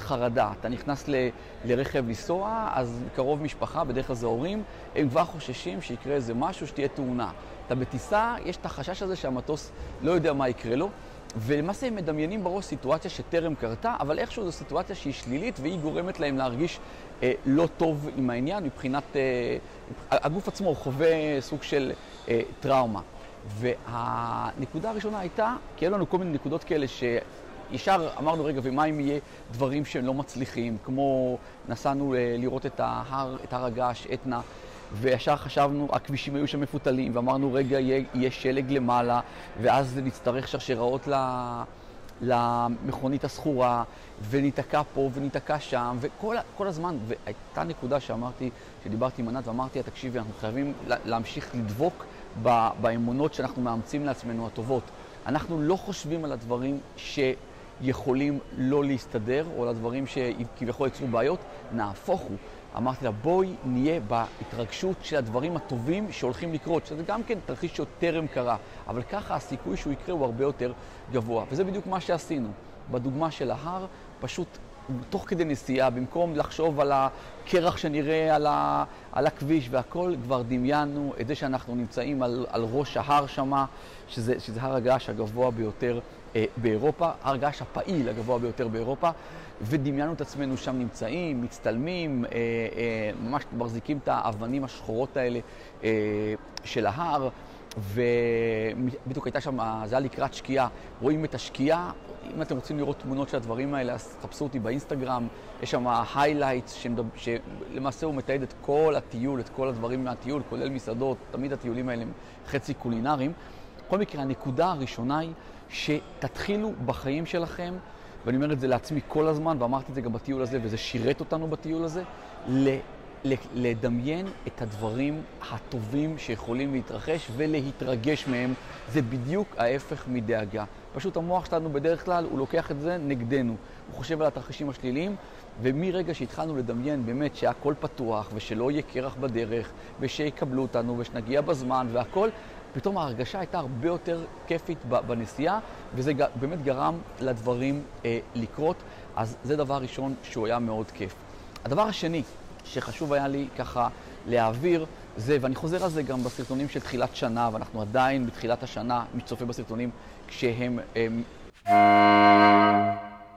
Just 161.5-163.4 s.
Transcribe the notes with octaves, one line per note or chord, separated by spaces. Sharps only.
G#2 F5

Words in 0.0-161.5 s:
חרדה. אתה נכנס ל, לרכב לנסוע, אז קרוב משפחה, בדרך כלל זה הורים, הם כבר חוששים שיקרה איזה משהו, שתהיה תאונה. אתה בטיסה, יש את החשש הזה שהמטוס לא יודע מה יקרה לו, ולמעשה הם מדמיינים בראש סיטואציה שטרם קרתה, אבל איכשהו זו סיטואציה שהיא שלילית והיא גורמת להם להרגיש אה, לא טוב עם העניין מבחינת... אה, הגוף עצמו חווה סוג של אה, טראומה. והנקודה הראשונה הייתה, כי היו לנו כל מיני נקודות כאלה שישר אמרנו, רגע, ומה אם יהיה דברים שהם לא מצליחים, כמו נסענו אה, לראות את ההר, את הר הגעש, אתנה, וישר חשבנו, הכבישים היו שם מפותלים, ואמרנו, רגע, יהיה, יהיה שלג למעלה, ואז נצטרך שרשראות ל... למכונית הסחורה, וניתקע פה וניתקע שם, וכל הזמן, והייתה נקודה שאמרתי, שדיברתי עם ענת ואמרתי תקשיבי, אנחנו חייבים להמשיך לדבוק באמונות שאנחנו מאמצים לעצמנו הטובות. אנחנו לא חושבים על הדברים שיכולים לא להסתדר, או על הדברים שכביכול יצרו בעיות, נהפוך הוא. אמרתי לה, בואי נהיה בהתרגשות של הדברים הטובים שהולכים לקרות, שזה גם כן תרחיש שטרם קרה, אבל ככה הסיכוי שהוא יקרה הוא הרבה יותר גבוה. וזה בדיוק מה שעשינו. בדוגמה של ההר, פשוט תוך כדי נסיעה, במקום לחשוב על הקרח שנראה על, ה, על הכביש והכל, כבר דמיינו את זה שאנחנו נמצאים על, על ראש ההר שמה, שזה, שזה הר הגעש הגבוה ביותר אה, באירופה, הר הגעש הפעיל הגבוה ביותר באירופה, ודמיינו את עצמנו שם נמצאים, מצטלמים, אה, אה, ממש מחזיקים את האבנים השחורות האלה אה, של ההר. ובדיוק הייתה שם, זה היה לקראת שקיעה, רואים את השקיעה, אם אתם רוצים לראות תמונות של הדברים האלה, אז תחפשו אותי באינסטגרם, יש שם highlights שלמעשה הוא מתעד את כל הטיול, את כל הדברים מהטיול, כולל מסעדות, תמיד הטיולים האלה הם חצי קולינריים. בכל מקרה, הנקודה הראשונה היא שתתחילו בחיים שלכם, ואני אומר את זה לעצמי כל הזמן, ואמרתי את זה גם בטיול הזה, וזה שירת אותנו בטיול הזה, לדמיין את הדברים הטובים שיכולים להתרחש ולהתרגש מהם. זה בדיוק ההפך מדאגה. פשוט המוח שלנו בדרך כלל, הוא לוקח את זה נגדנו. הוא חושב על התרחישים השליליים, ומרגע שהתחלנו לדמיין באמת שהכל פתוח, ושלא יהיה קרח בדרך, ושיקבלו אותנו, ושנגיע בזמן והכל, פתאום ההרגשה הייתה הרבה יותר כיפית בנסיעה, וזה באמת גרם לדברים אה, לקרות. אז זה דבר ראשון שהוא היה מאוד כיף. הדבר השני, שחשוב היה לי ככה להעביר זה, ואני חוזר על זה גם בסרטונים של תחילת שנה, ואנחנו עדיין בתחילת השנה, מי שצופה בסרטונים כשהם הם,